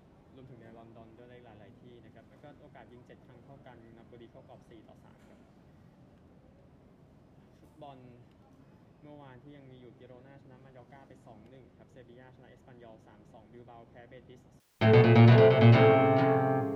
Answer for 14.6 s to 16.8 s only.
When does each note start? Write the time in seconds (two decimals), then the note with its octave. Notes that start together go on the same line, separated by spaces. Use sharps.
14.81 A2 F#3 A3 C4
14.93 B2
15.04 A#2
15.15 A#2
15.27 B2 F#3 A3 C4
15.38 C3
15.50 C3
15.61 A#2
15.72 A2 C3 F3 G#3 C#4 E4
16.16 A2 F3 G#3 C#4 E4